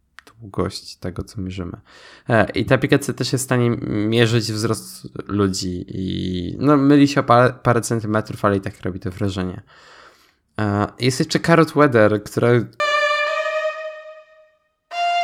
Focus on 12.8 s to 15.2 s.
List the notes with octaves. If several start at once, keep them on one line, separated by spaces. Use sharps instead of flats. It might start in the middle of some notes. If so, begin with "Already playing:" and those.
Already playing: D5
D#5
F5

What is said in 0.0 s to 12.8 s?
długość tego, co mierzymy. E, I ta aplikacja też jest w stanie mierzyć wzrost ludzi i no, myli się o parę, parę centymetrów, ale i tak robi to wrażenie. E, jest jeszcze Carrot Weather, która